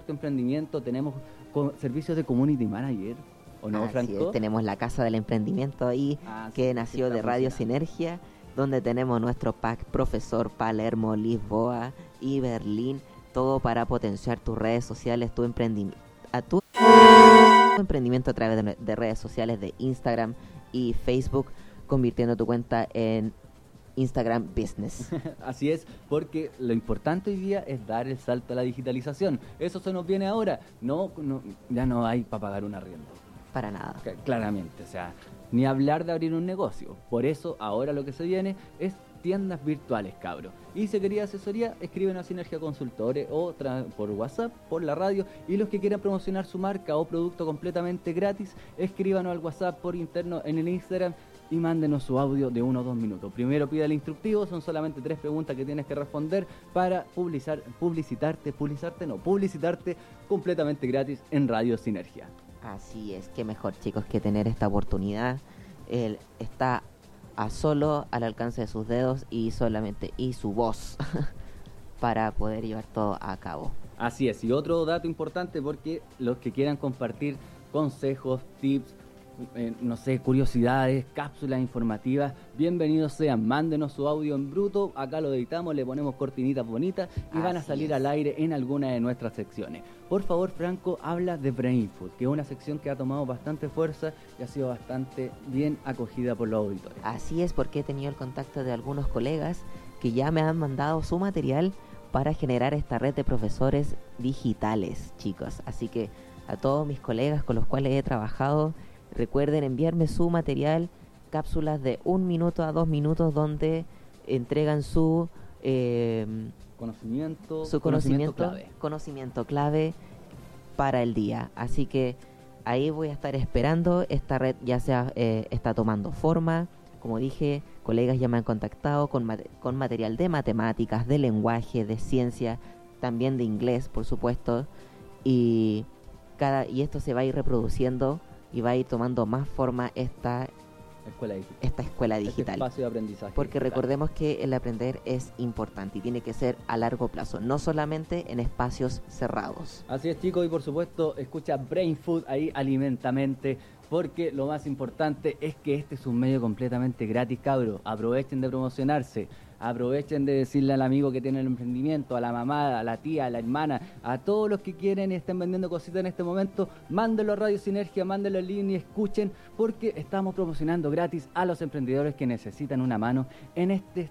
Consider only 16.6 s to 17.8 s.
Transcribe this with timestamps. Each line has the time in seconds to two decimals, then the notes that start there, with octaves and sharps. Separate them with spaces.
16.80 A3 A#3 G4 F#5 B5